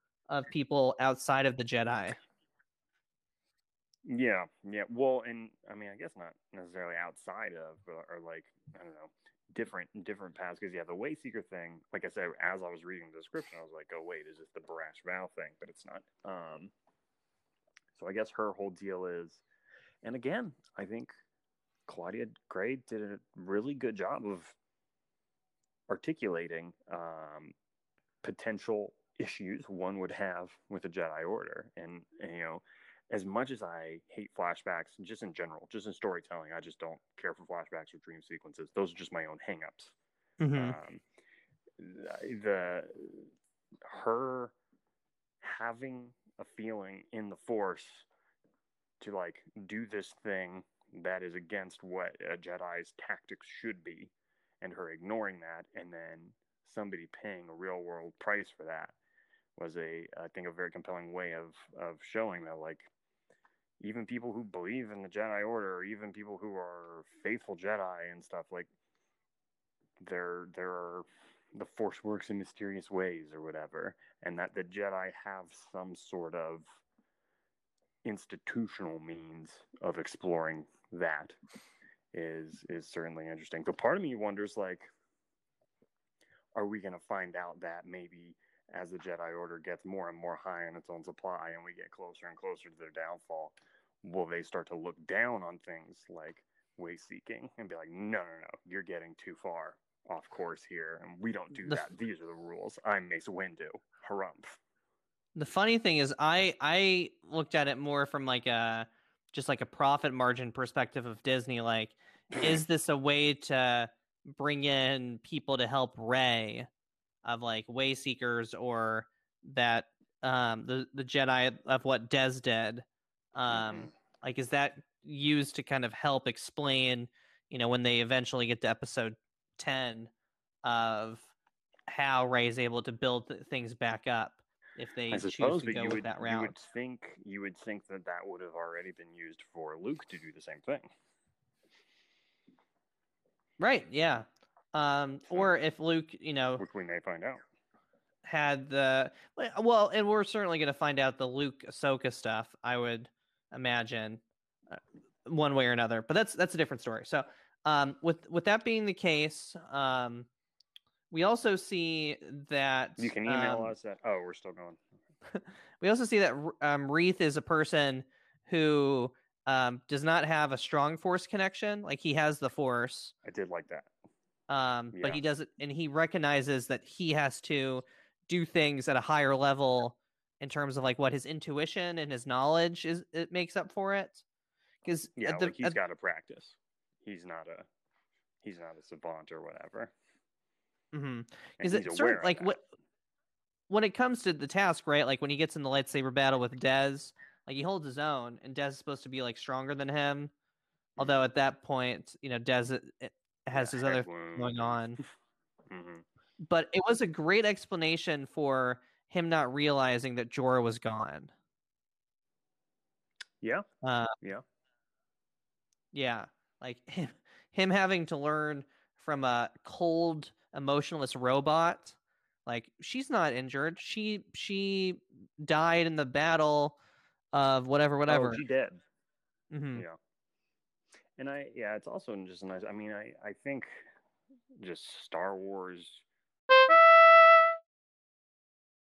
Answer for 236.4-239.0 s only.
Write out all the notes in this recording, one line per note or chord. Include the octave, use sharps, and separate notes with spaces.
C5
E5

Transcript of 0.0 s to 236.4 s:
of people outside of the jedi yeah, yeah. Well, and I mean, I guess not necessarily outside of, or, or like I don't know, different different paths. Because yeah, the way seeker thing, like I said, as I was reading the description, I was like, oh wait, is this the Barash vow thing? But it's not. Um, so I guess her whole deal is, and again, I think Claudia Gray did a really good job of articulating um, potential issues one would have with the Jedi Order, and, and you know as much as I hate flashbacks, just in general, just in storytelling, I just don't care for flashbacks or dream sequences. Those are just my own hangups. Um, the her having a feeling in the Force to like do this thing that is against what a Jedi's tactics should be, and her ignoring that, and then somebody paying a real world price for that was a I think a very compelling way of of showing that like even people who believe in the Jedi Order, or even people who are faithful Jedi and stuff, like there there are the Force works in mysterious ways or whatever, and that the Jedi have some sort of institutional means of exploring that is is certainly interesting. So part of me wonders like are we going to find out that maybe as the Jedi Order gets more and more high on its own supply and we get closer and closer to their downfall, will they start to look down on things like way seeking and be like, no, no, no, you're getting too far off course here, and we don't do The- that. These are the rules. I'm Mace Windu. Harumph. The funny thing is, I I looked at it more from like a just like a profit margin perspective of Disney. Like, is this a way to bring in people to help Rey of like way seekers or that um the the Jedi of what Dez did. Um, Mhm. like is that used to kind of help explain, you know, when they eventually get to episode ten of how Rey is able to build th- things back up if they I choose to but go you with would that you route. would think you would think that that would have already been used for Luke to do the same thing. Right? Yeah. Um, So- or if Luke, you know, which we may find out. had the well, and we're certainly going to find out the Luke Ahsoka stuff. I would imagine, uh, one way or another. But that's that's a different story. So, um, with with that being the case, um, we also see that You can email um, us at. Oh, we're still going. We also see that um, Reath is a person who um, does not have a strong Force connection. Like he has the Force, I did like that. Um, but he doesn't, and he recognizes that he has to do things at a higher level in terms of like what his intuition and his knowledge is. It makes up for it because Yeah, the, like he's got to practice. He's not a. He's not a savant or whatever. Mm mhm. And is it certain of like what when it comes to the task right like when he gets in the lightsaber battle with Dez like he holds his own and Dez is supposed to be like stronger than him although at that point you know Dez has Yeah, his other going on hmm but it was a great explanation for him not realizing that Jora was gone Yeah, uh, yeah. yeah like him, him having to learn from a cold emotionless robot like she's not injured she she died in the battle of whatever whatever Oh, she did. Mhm. Yeah. And I, yeah, it's also just nice. I mean, I, I think just Star Wars